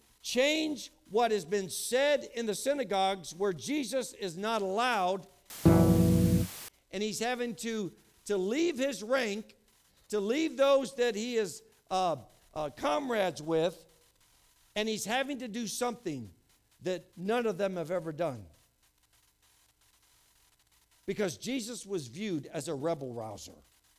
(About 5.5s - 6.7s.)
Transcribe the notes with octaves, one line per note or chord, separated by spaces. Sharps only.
A#1 F#2 E3